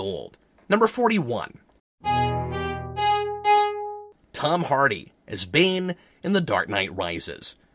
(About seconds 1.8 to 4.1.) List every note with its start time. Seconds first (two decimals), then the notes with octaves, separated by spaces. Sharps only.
2.04 E2 B2 G#4
2.52 G4
2.98 G#4
3.45 G#4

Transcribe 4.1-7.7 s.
Tom Hardy as Bane in The Dark Knight Rises.